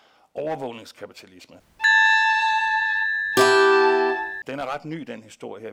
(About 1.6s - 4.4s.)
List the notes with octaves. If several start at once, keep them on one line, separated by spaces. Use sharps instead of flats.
A5 G#6 A6
B3 E4 G4 A5